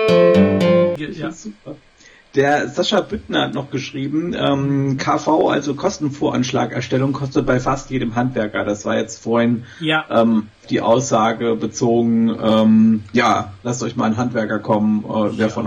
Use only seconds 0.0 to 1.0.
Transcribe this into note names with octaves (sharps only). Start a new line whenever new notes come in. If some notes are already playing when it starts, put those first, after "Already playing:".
Already playing: A3
F3
G2
F3